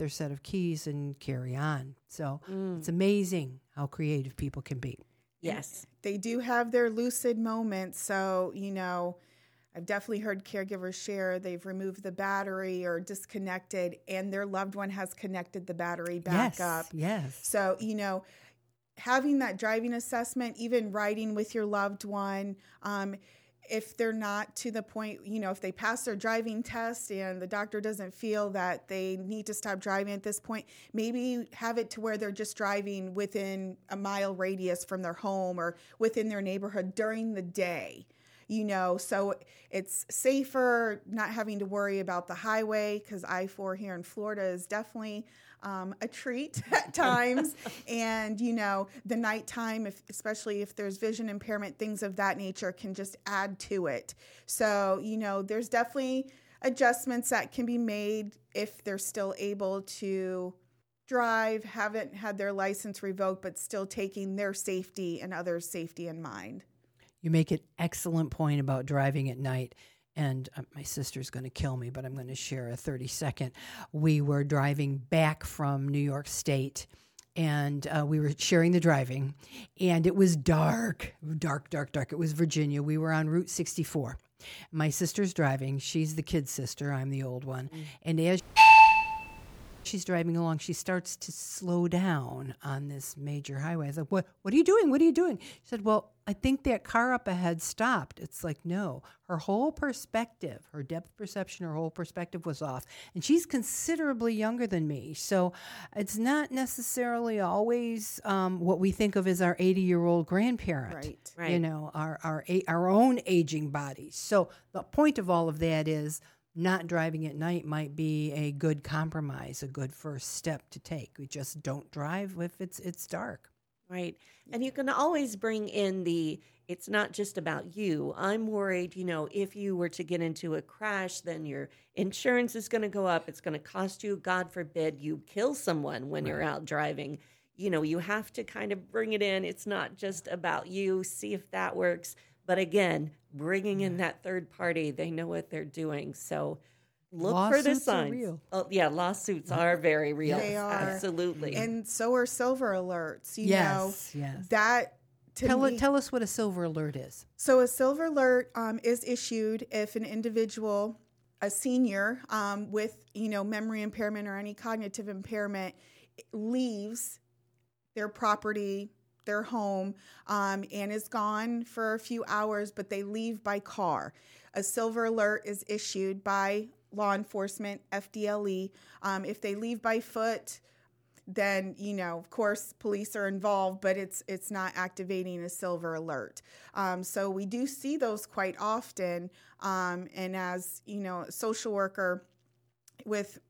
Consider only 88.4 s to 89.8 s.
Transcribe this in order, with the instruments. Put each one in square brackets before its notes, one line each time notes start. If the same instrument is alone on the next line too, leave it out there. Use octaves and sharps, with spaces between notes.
[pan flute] A5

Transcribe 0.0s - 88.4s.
their set of keys and carry on. So mm. it's amazing how creative people can be. yes they do have their lucid moments. So, you know, I've definitely heard caregivers share they've removed the battery or disconnected, and their loved one has connected the battery back yes, up. Yes. So, you know, having that driving assessment, even riding with your loved one, um, if they're not to the point, you know, if they pass their driving test and the doctor doesn't feel that they need to stop driving at this point, maybe have it to where they're just driving within a mile radius from their home or within their neighborhood during the day you know so it's safer not having to worry about the highway because i4 here in florida is definitely um, a treat at times. And you know the nighttime if, especially if there's vision impairment things of that nature can just add to it. So you know there's definitely adjustments that can be made if they're still able to drive haven't had their license revoked but still taking their safety and others safety in mind You make an excellent point about driving at night. And uh, my sister's going to kill me, but I'm going to share a 30 second. We were driving back from New York State and uh, we were sharing the driving, and it was dark, dark, dark, dark. It was Virginia. We were on Route 64. My sister's driving. She's the kid sister. I'm the old one. And as